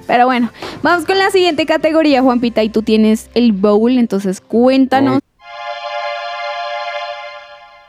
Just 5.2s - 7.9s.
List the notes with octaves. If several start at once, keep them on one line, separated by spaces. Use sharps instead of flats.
D5 F5 G#5 C6